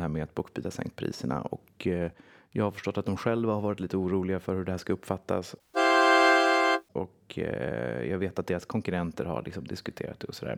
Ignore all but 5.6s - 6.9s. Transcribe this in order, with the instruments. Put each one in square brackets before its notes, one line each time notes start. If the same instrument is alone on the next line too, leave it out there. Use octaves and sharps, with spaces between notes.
[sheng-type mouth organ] E4 G4 C5 F5 C6 G6